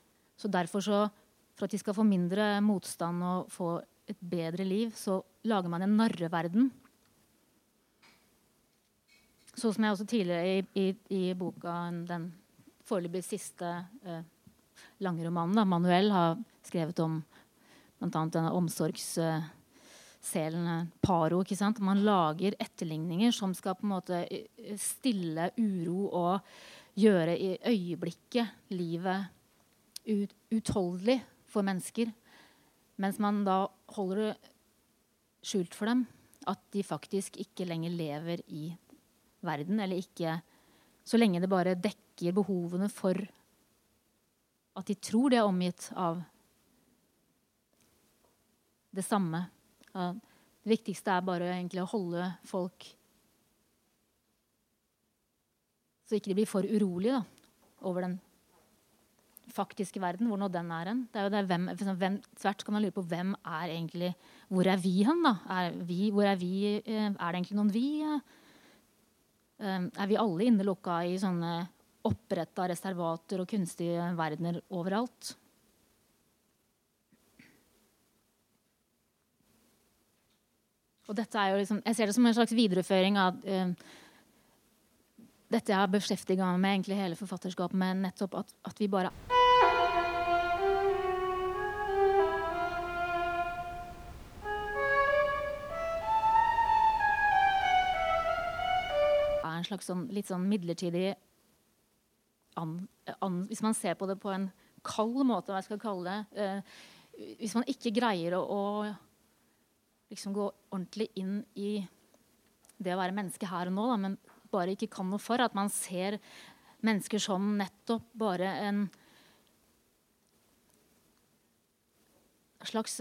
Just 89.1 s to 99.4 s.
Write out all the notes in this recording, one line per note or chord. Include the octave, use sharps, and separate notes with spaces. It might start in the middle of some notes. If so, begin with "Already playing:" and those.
B4
F4
F4
F4
G4
F#4
G#4
G4
E4
F4
F4
G#4
C#5
D5
E5
A5
A#5
A5
G#5
G5
F#5
E5
F5
F#5
D5